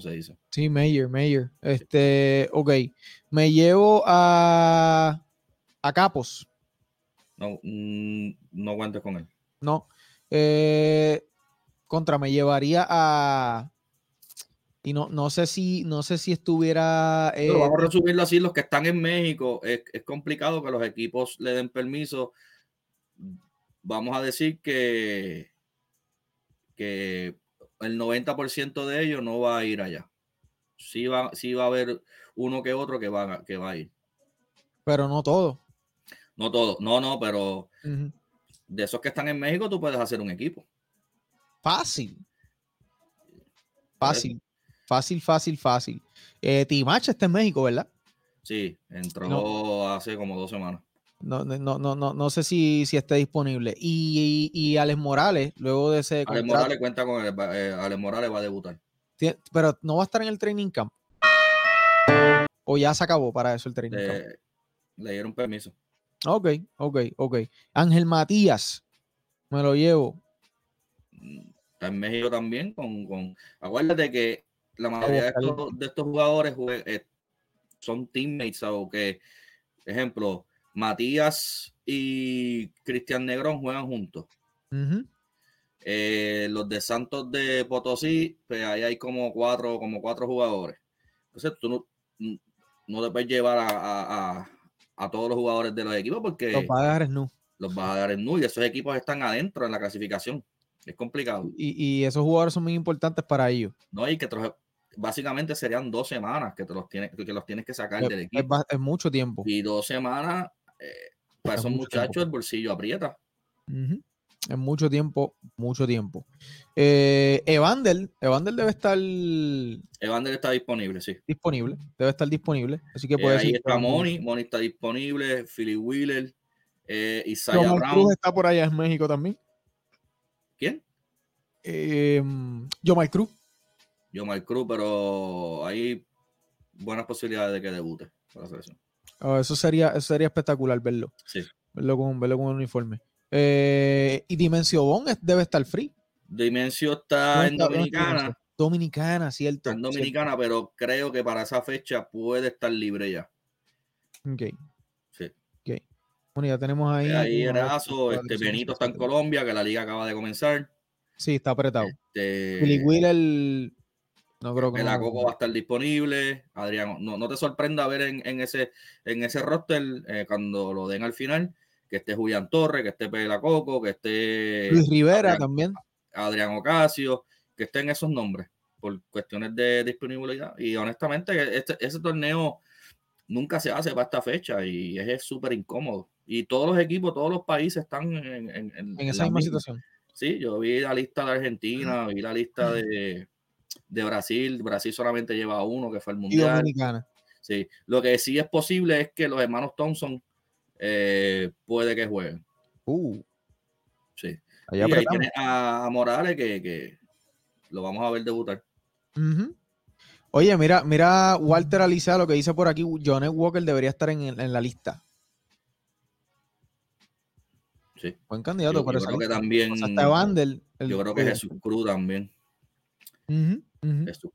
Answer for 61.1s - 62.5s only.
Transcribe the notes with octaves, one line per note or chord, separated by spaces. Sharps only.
D#5 C#6 F6 A#6
E5 A#6
D3 D4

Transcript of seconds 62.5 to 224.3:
O ya se acabó para eso el training camp. Le dieron permiso. Ok, ok, ok. Ángel Matías, me lo llevo. Está en México también. Con, con... Acuérdate que la mayoría de estos, de estos jugadores eh, son teammates o que, ejemplo, Matías y Cristian Negrón juegan juntos. Eh, los de Santos de Potosí, pues ahí hay como cuatro, como cuatro jugadores. Entonces tú no, no te puedes llevar a, todos los jugadores de los equipos porque los vas a en nu. Los vas a dar en nu y esos equipos están adentro en la clasificación. Es complicado. Y, esos jugadores son muy importantes para ellos. No, y que básicamente serían dos semanas que, te los, tienes, que los tienes que sacar del equipo. es mucho tiempo. Y dos semanas eh, para esos muchachos el bolsillo aprieta. En mucho tiempo, mucho tiempo. Eh, Evander, Evander debe estar. Evander está disponible, sí. Disponible, debe estar disponible. Así que eh, puede Ahí está Moni, Moni está disponible, Philly Wheeler, eh, Isaiah Brown. Cruz está por allá en México también. ¿Quién? Eh, Yomar Cruz. Yomar Cruz, pero hay buenas posibilidades de que debute por la selección. Oh, eso, sería, sería espectacular verlo. Sí. Verlo con, verlo con un uniforme. Eh, y Dimensio Bon debe estar free. Dimensio está en Dominicana. Dominicana, cierto. en Dominicana, pero creo que para esa fecha puede estar libre ya. Ok. Sí. Ok. Bueno, ya tenemos ahí. Ahí Erazo, este Benito está en Colombia, que la liga acaba de comenzar. Sí, está apretado. Este, Billy Wheeler no creo que. El Acoco va a estar disponible. Adrián, no, te sorprenda ver en, ese, en ese roster eh, cuando lo den al final. que esté Julián Torres, que esté Pela Coco, que esté Luis Rivera también. Adrián Ocasio, que estén esos nombres por cuestiones de disponibilidad. Y honestamente, este, ese torneo nunca se hace para esta fecha y es súper incómodo. Y todos los equipos, todos los países están en, en, esa misma situación. Sí, yo vi la lista de Argentina, vi la lista de, de Brasil. Brasil solamente lleva uno, que fue el Mundial. Sí, lo que sí es posible es que los hermanos Thompson eh, puede que jueguen. Uh. Sí. y ahí tienes a, Morales que, lo vamos a ver debutar. Oye, mira, mira Walter Aliza lo que dice por aquí, John Walker debería estar en, la lista. Sí. Buen candidato yo, creo que también. yo creo que Jesús Cruz también. Jesús